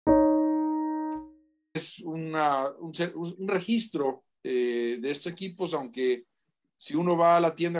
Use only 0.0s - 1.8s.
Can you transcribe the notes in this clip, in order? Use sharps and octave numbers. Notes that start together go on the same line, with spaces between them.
D#4 C#5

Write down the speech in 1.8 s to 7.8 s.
es un, registro eh, de estos equipos, aunque si uno va a la tienda